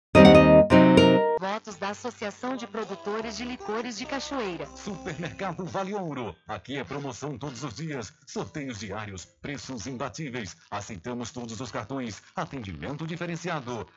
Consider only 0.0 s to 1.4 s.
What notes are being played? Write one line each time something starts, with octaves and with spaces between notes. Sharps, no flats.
D#2 D#3 G3 C4 D#5
F#5
D#5
C3 F#3 C4 D#4
A#4